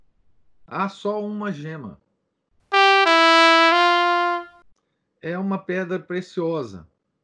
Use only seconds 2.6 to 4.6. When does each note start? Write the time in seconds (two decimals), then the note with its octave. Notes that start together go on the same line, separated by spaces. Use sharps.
2.73 G4
3.06 E4
3.72 F4